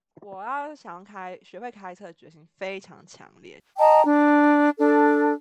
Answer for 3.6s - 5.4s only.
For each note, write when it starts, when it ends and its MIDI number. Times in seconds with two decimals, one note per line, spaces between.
3.78 4.01 75
3.78 4.01 79
3.78 4.01 81
3.78 4.01 82
4.04 4.69 62
4.78 5.33 62
4.78 5.33 69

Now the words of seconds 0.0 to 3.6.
我要想要开学会开车的决心非常强烈。